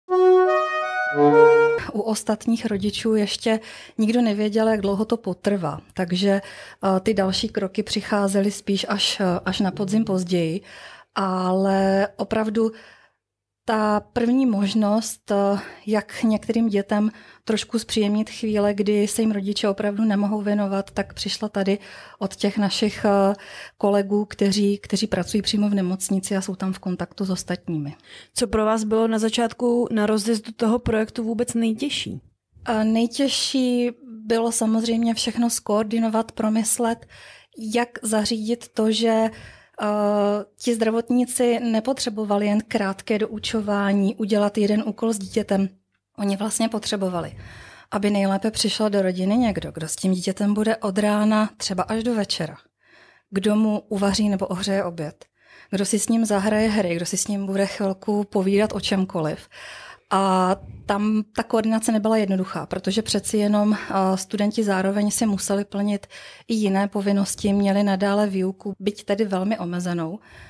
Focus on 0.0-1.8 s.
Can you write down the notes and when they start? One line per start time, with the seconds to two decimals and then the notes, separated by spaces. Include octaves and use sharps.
0.11 F#4
0.47 D#5
0.82 F#5
1.13 D3
1.32 A#4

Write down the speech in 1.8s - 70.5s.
u ostatních rodičů ještě nikdo nevěděl, jak dlouho to potrvá. Takže eh, ty další kroky přicházely spíš až, eh, až na podzim později. Ale opravdu ta první možnost, eh, jak některým dětem trošku zpříjemnit chvíle, kdy se jim rodiče opravdu nemohou věnovat, tak přišla tady od těch našich eh, kolegů, kteří, kteří pracují přímo v nemocnici a jsou tam v kontaktu s ostatními. Co pro vás bylo na začátku na rozjezdu toho projektu vůbec nejtěžší? A nejtěžší bylo samozřejmě všechno skoordinovat, promyslet, jak zařídit to, že ti zdravotníci nepotřebovali jen krátké doučování, udělat jeden úkol s dítětem. Oni vlastně potřebovali, aby nejlépe přišel do rodiny někdo, kdo s tím dítětem bude od rána třeba až do večera. Kdo mu uvaří nebo ohřeje oběd. Kdo si s ním zahraje hry, kdo si s ním bude chvilku povídat o čemkoliv. A tam ta koordinace nebyla jednoduchá, protože přeci jenom studenti zároveň si museli plnit i jiné povinnosti, měli nadále výuku, byť tedy velmi omezenou.